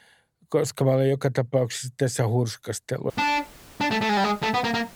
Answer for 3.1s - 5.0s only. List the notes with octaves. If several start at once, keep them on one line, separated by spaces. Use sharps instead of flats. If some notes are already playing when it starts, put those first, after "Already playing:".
D4
D4
A3
A3
G#3
G3
G#3
A3
B3
A#3
A#3